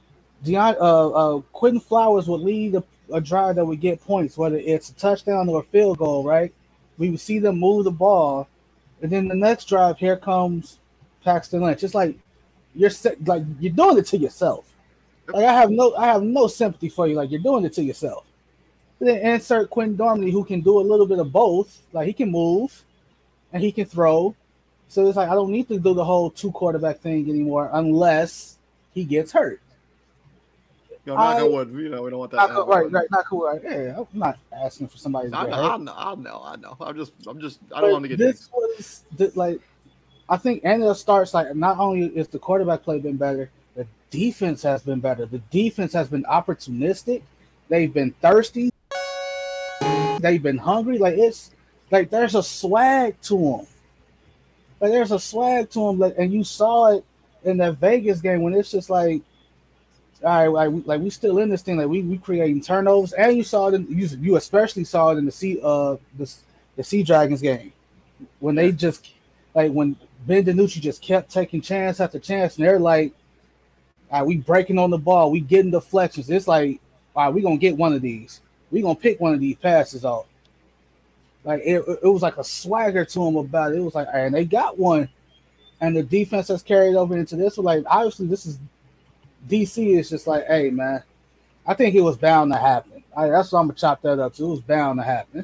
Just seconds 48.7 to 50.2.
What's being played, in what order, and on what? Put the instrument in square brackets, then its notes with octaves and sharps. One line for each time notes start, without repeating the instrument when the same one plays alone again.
[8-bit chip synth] C#5 F#5
[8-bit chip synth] D3 D#3 [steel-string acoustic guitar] G#4